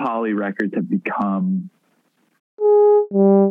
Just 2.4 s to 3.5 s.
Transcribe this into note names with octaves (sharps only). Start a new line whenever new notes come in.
G#4
G3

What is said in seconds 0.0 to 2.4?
Pollie records have become